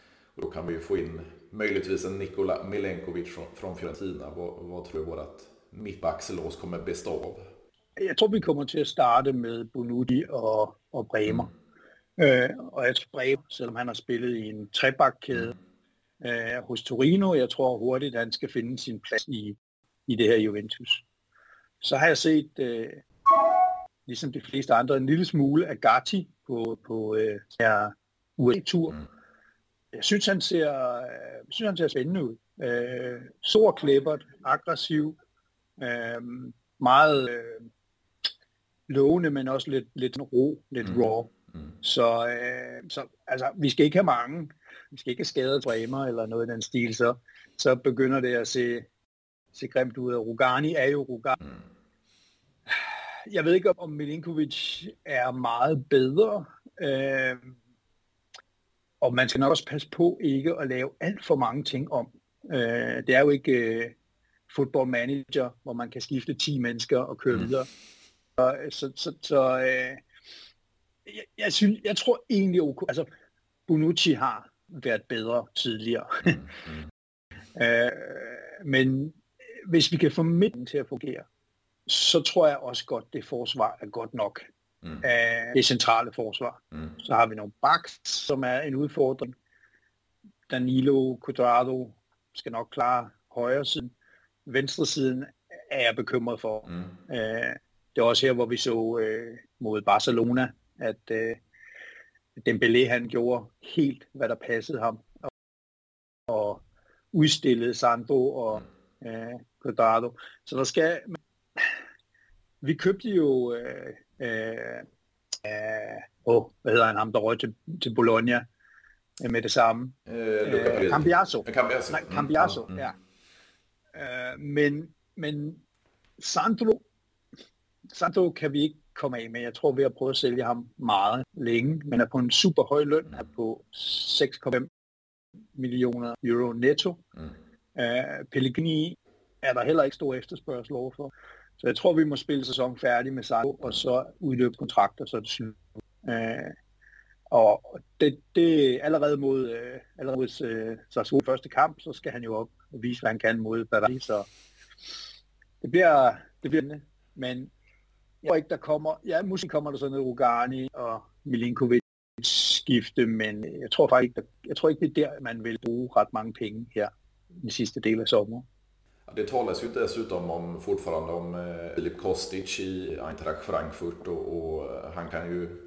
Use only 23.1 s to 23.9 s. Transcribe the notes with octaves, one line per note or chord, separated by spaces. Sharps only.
C#6
E5
G#5
E5
F#5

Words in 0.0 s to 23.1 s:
Och då kan vi ju få in möjligtvis en Nikola Milenkovic från, från Fiorentina. Vad, vad tror du vårt mittbackslås kommer bestå av? Jeg tror, vi kommer til at starte med Bonucci og, og Bremer. Mm. Øh, og jeg tror, Bremer, selvom han har spillet i en trebakkæde øh, hos Torino, jeg tror hurtigt, at han skal finde sin plads i, i det her Juventus. Så har jeg set, øh,